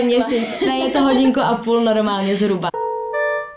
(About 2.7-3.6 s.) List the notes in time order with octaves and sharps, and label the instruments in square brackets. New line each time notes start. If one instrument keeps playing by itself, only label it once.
[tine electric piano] A4 B4 A#5
[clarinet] D5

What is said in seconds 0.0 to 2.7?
měsíc. Ne, je to hodinku a půl normálně zhruba.